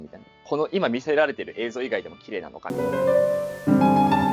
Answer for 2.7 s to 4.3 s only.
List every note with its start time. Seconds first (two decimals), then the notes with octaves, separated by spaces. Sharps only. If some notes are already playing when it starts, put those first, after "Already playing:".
Already playing: C#3 F#3 B3
2.78 B4
2.93 C5
3.07 D5
3.67 D3 G3 C4
3.81 G#5
3.96 G#5
4.07 G#5
4.12 A5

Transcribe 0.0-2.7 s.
みたいな。この今見せられてる映像以外でも綺麗なのか？